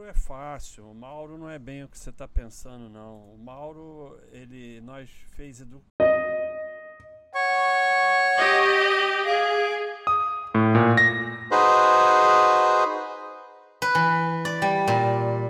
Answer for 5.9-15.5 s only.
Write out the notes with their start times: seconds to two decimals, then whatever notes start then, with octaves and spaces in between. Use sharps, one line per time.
6.00 D#5
7.35 C#5 F#5 C#6
8.37 G4 D#5
9.26 G#4 F5 D6
10.07 D#6
10.55 A2
10.75 A#2
10.97 A#6
11.51 D#4 F#4 G#4 B4 C5
13.82 B4
13.95 E3
14.45 D5
14.62 G3
14.88 A#2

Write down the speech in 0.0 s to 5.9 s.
é fácil, o Mauro não é bem o que você está pensando não. O Mauro, ele, nós fez edu,